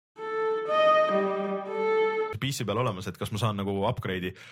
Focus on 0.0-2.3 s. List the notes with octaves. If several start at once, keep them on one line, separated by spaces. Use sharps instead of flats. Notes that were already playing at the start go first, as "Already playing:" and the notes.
A4
D#5
G3
A4